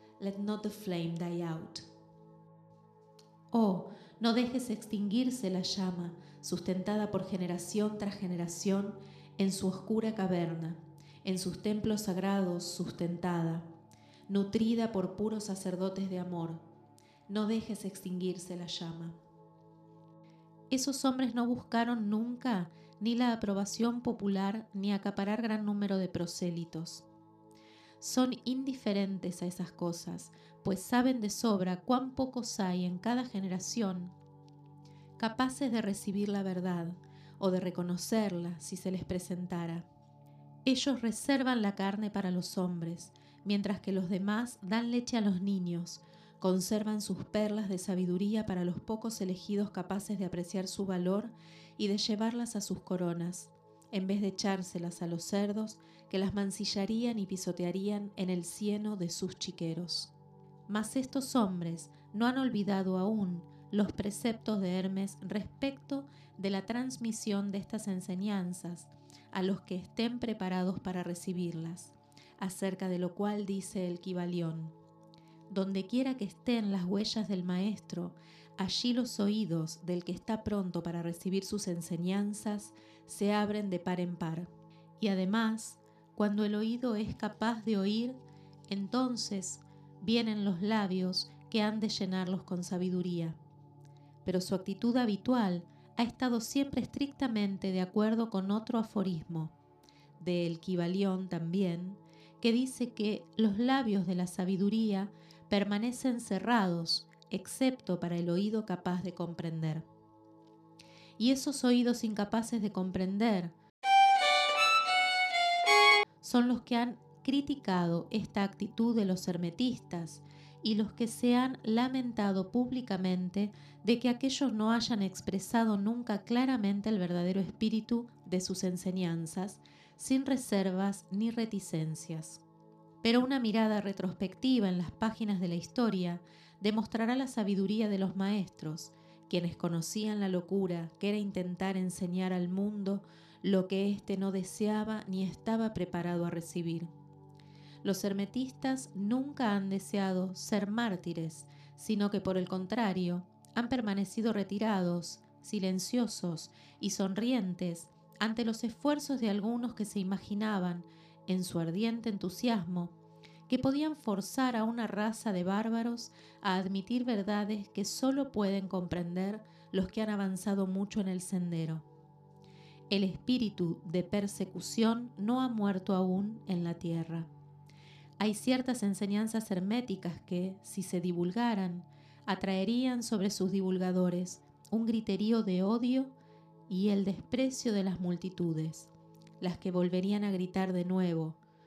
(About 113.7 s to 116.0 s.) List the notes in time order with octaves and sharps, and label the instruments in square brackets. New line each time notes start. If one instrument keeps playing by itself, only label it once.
[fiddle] G5
D5 F#5
E6
F#5
F5
G#4 C#6